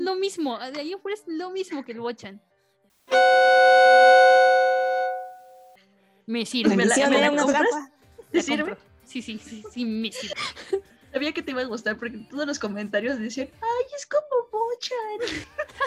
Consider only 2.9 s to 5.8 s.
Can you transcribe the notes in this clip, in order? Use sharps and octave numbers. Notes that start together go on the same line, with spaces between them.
C5 F#5